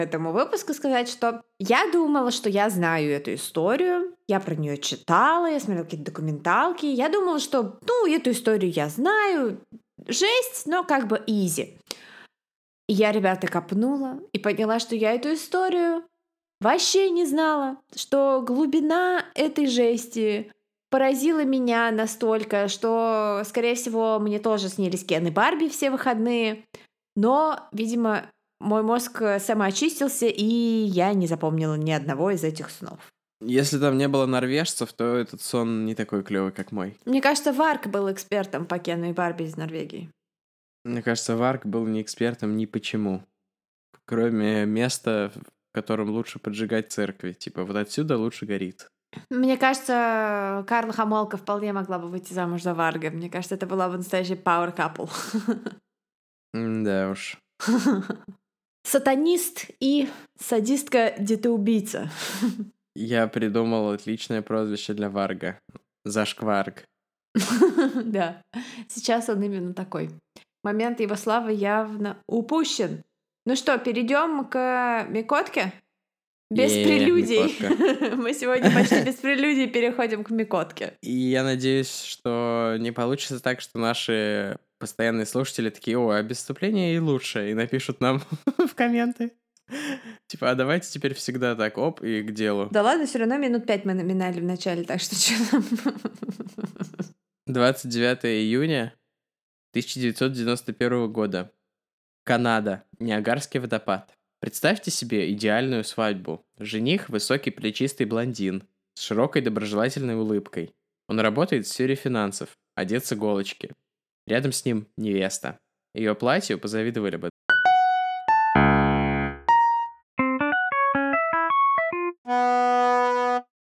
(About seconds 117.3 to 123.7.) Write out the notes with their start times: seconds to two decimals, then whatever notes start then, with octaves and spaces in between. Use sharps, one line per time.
117.50 F#6
117.65 F#5
118.28 A5
118.55 C#2
119.49 A#5
120.19 C4
120.41 D4
120.52 F#5
120.72 C#5
120.95 C#4
121.13 E5
121.33 E4
121.50 C#6
121.78 E5
121.93 F4
122.26 B3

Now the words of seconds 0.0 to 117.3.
этому выпуску сказать, что я думала, что я знаю эту историю, я про нее читала, я смотрела какие-то документалки, я думала, что, ну, эту историю я знаю, жесть, но как бы изи. И я, ребята, копнула и поняла, что я эту историю вообще не знала, что глубина этой жести поразила меня настолько, что, скорее всего, мне тоже снились Кен и Барби все выходные. Но, видимо, мой мозг э, самоочистился, и я не запомнила ни одного из этих снов. Если там не было норвежцев, то этот сон не такой клевый, как мой. Мне кажется, Варк был экспертом по Кену и Барби из Норвегии. Мне кажется, Варк был не экспертом ни почему. Кроме места, в котором лучше поджигать церкви. Типа, вот отсюда лучше горит. Мне кажется, Карла Хамолка вполне могла бы выйти замуж за Варга. Мне кажется, это была бы настоящий power couple. Да уж. Сатанист и садистка-детоубийца. Я придумал отличное прозвище для Варга. Зашкварг. Да, сейчас он именно такой. Момент его славы явно упущен. Ну что, перейдем к Микотке? Без прелюдий. Мы сегодня почти без прелюдий переходим к Микотке. И я надеюсь, что не получится так, что наши постоянные слушатели такие, о, а без вступления и лучше, и напишут нам в комменты. Типа, а давайте теперь всегда так, оп, и к делу. Да ладно, все равно минут пять мы номинали в начале, так что что 29 июня 1991 года. Канада. Ниагарский водопад. Представьте себе идеальную свадьбу. Жених– высокий плечистый блондин с широкой доброжелательной улыбкой. Он работает в сфере финансов, одет с иголочки. Рядом с ним невеста. Ее платью позавидовали бы